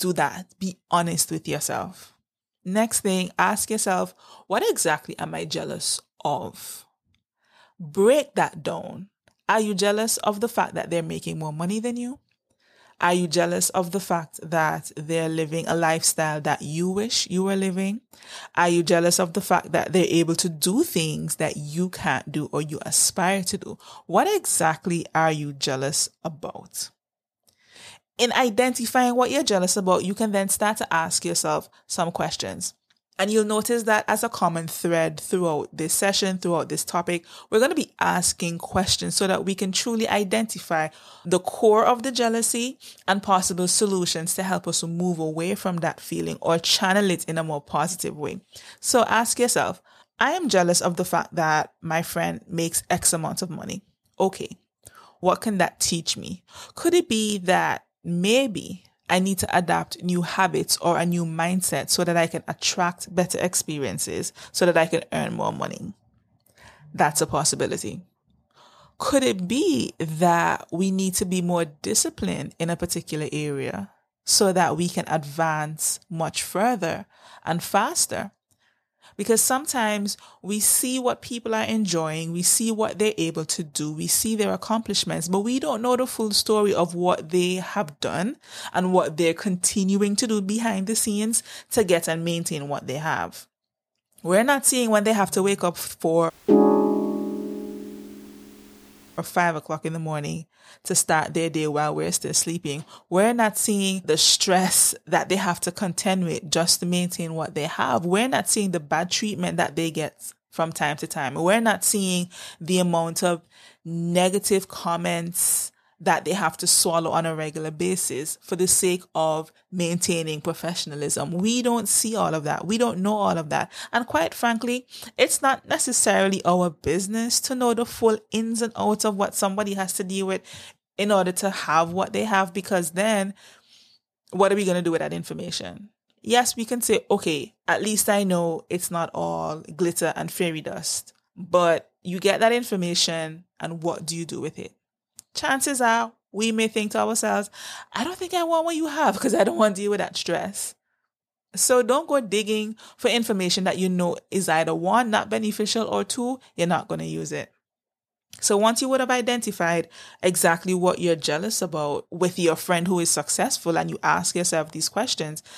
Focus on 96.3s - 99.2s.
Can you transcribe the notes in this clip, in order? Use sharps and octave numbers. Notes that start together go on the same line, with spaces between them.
G#3 C#4 D4 E4 F#4 G#4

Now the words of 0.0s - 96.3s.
do that. Be honest with yourself. Next thing, ask yourself, what exactly am I jealous of? Break that down. Are you jealous of the fact that they're making more money than you? Are you jealous of the fact that they're living a lifestyle that you wish you were living? Are you jealous of the fact that they're able to do things that you can't do or you aspire to do? What exactly are you jealous about? In identifying what you're jealous about, you can then start to ask yourself some questions. And you'll notice that as a common thread throughout this session, throughout this topic, we're going to be asking questions so that we can truly identify the core of the jealousy and possible solutions to help us move away from that feeling or channel it in a more positive way. So ask yourself, I am jealous of the fact that my friend makes X amount of money. Okay. What can that teach me? Could it be that maybe I need to adapt new habits or a new mindset so that I can attract better experiences so that I can earn more money. That's a possibility. Could it be that we need to be more disciplined in a particular area so that we can advance much further and faster? Because sometimes we see what people are enjoying, we see what they're able to do, we see their accomplishments, but we don't know the full story of what they have done and what they're continuing to do behind the scenes to get and maintain what they have. We're not seeing when they have to wake up four